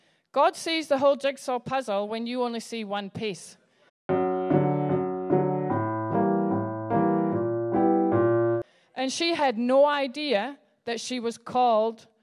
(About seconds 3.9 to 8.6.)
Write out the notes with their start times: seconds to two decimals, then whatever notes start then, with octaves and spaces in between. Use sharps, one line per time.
4.09 F#2
4.50 D3 F#3
4.89 F#2
5.30 D3 F#3
5.70 A2
6.10 E3 G3 A#3
6.51 A2
6.90 E3 G3 A#3
7.32 A#2
7.72 G3 B3 E4 G4
8.12 A#2